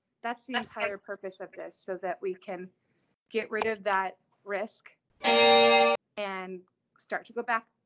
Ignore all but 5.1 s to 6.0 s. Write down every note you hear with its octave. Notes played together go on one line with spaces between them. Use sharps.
A#3 D5 G5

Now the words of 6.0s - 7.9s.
and start to go back